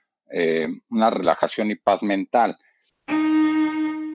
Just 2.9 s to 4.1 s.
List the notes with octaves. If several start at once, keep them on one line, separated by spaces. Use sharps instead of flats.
D#4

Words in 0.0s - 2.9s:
eh, una relajación y paz mental.